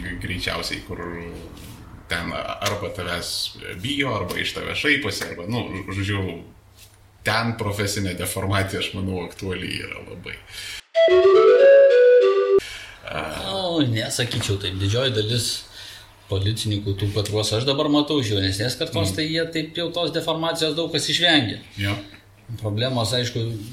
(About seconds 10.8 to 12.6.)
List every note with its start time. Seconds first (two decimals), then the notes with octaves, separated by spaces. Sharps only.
10.95 E5
11.09 F#4
11.22 G4
11.34 A4
11.46 B4
11.58 C#5
11.90 B4
12.21 G4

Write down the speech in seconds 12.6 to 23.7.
Uh, o, nesakyčiau taip, didžioji dalis policininkų tų patruos aš dabar matau jaunesnės kartos, mm. tai jie taip jau tos deformacijos daug kas išvengia. Ja. Problemos, aišku,